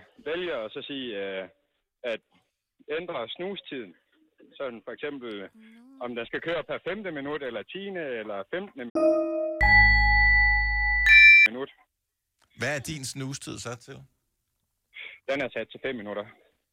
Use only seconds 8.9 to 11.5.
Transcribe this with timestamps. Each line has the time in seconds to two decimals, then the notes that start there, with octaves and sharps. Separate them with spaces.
8.95 E4 D#5
9.61 G#1 G#5 B6
11.06 A6 D7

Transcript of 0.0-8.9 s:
vælge at så sige, øh, at ændre snustiden. Sådan for eksempel, om den skal køre per 5. minut, eller 10. eller 15.